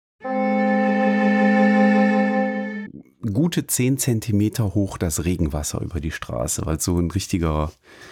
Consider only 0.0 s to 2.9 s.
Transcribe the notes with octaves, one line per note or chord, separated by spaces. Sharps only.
G#3 C4 A4